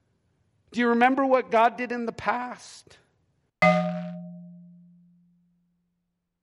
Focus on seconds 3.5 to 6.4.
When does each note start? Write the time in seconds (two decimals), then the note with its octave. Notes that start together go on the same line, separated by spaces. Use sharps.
3.62 F3 D#5 F#5